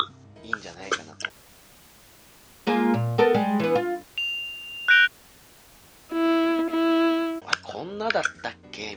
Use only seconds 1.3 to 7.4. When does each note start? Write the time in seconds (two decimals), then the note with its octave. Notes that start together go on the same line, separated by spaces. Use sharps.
2.67 G#3 A#3 F4
2.94 A#2
3.18 B3 A4 A#4
3.34 G3 G#3
3.60 E3 B3
3.75 F4
4.18 F7
4.88 F#6 G6 A#6 D7 F7 G7
6.12 E4
6.70 E4